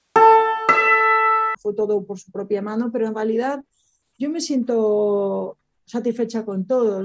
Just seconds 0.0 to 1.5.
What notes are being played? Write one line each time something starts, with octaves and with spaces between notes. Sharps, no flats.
A4
E5